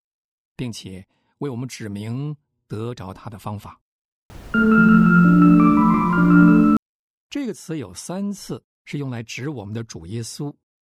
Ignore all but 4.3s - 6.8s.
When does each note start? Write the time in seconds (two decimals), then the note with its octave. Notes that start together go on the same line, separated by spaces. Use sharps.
4.54 A3 F6
4.72 E6
4.78 F3
4.89 F6
5.02 F3 E6
5.25 D4
5.42 E6
5.48 A3
5.60 D6
5.71 F3
5.77 B5
5.90 C6
5.94 F3 D6
6.13 D4 F6
6.30 E6
6.42 A3
6.48 E6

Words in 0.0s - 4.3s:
并且为我们指明得着他的方法。